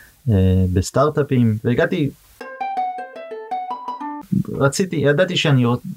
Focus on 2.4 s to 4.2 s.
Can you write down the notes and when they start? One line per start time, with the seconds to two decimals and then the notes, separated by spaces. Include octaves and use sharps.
2.41 C5
2.61 G5
2.77 F#5
2.98 C5
3.16 E5
3.31 A4
3.51 F#5
3.70 B5
3.88 B5
4.00 D4